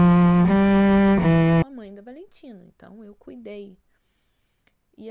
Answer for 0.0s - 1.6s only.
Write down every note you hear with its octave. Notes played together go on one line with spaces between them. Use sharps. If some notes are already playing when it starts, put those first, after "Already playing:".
Already playing: F3
G3
E3